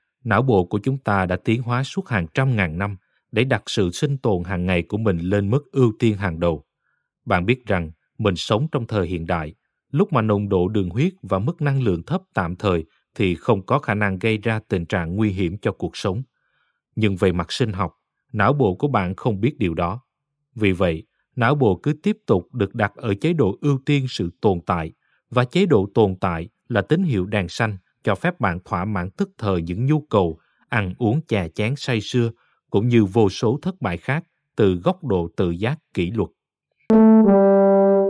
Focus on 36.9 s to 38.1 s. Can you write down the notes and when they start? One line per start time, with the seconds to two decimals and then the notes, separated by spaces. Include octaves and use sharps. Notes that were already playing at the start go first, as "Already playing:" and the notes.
Already playing: A3
37.24 G3